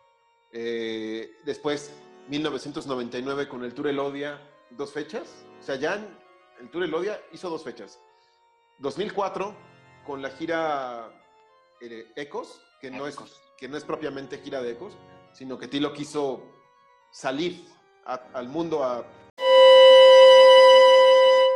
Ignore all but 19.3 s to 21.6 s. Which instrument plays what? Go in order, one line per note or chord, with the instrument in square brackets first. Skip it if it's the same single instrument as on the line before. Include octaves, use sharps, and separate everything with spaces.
[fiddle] C5 B5